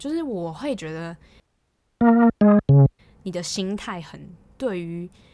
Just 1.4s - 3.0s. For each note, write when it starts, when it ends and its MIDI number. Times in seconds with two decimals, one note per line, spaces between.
2.01 2.29 58
2.41 2.59 56
2.69 2.86 49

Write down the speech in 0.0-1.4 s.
就是我会觉得